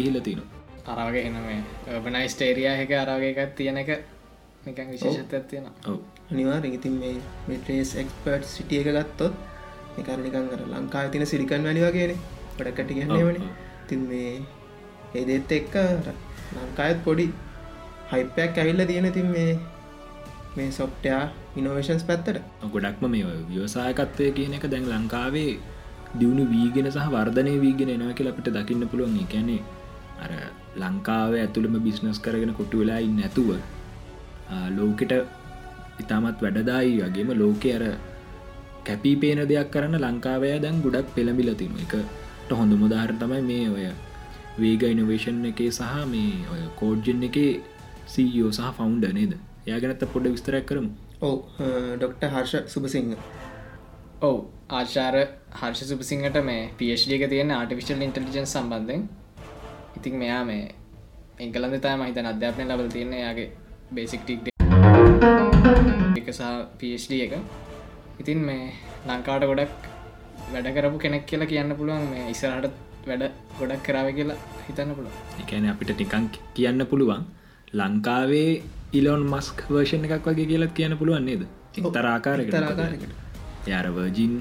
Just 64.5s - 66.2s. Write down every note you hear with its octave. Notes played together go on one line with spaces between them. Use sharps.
F2
F#2
G#2
A#2
G#3
A#3
G#3
G#3
B3
A#3
G#3
F#3